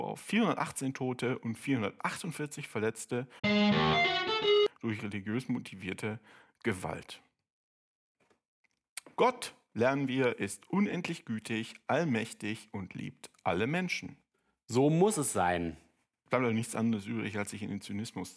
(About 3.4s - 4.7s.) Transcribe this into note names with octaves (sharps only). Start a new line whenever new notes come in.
G#3
D#2
F5
F#4
A4
G#4